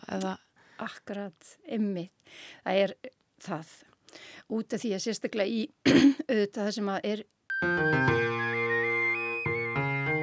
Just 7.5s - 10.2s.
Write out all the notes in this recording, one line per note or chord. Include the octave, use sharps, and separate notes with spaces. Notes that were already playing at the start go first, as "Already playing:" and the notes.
Already playing: G6
F3
D#3
C3
A#2
G#6
C7
A#6
C7
D#7
A#2 C7
C#7
C7
C#3
D#3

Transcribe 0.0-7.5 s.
eða... Akkurat, ymmið, það er það. Út af því að sérstaklega í auðvitað það sem er